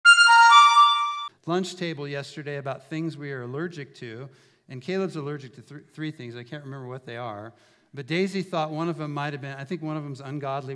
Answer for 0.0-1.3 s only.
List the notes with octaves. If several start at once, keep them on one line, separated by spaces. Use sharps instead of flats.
F6
F6
A#5
A#5
D6